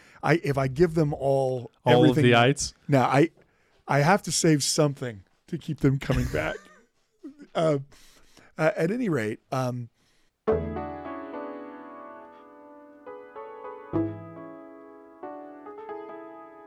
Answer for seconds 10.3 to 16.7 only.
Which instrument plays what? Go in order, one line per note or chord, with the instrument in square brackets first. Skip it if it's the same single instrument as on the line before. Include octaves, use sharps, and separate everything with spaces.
[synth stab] E2 D3 A3 [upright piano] E4 G#4
[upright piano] D4 F#4
C#4 E4
B3 D4
G#4 B4
A4 C#5
G#4 B4
[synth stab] G#1 G#2 E3 [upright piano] E4 G#4
[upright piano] C#4 E4
D4 F#4
G#4
A4
E4 G#4
E4 G#4